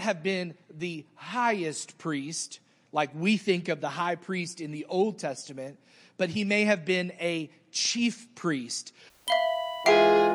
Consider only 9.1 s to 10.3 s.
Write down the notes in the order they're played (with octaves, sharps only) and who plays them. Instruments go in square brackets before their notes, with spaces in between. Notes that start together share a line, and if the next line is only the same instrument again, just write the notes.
[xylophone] E5 F5 G7 [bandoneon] B5
[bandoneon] E3 G#3 F4 [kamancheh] G#4 [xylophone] E5 C7 D7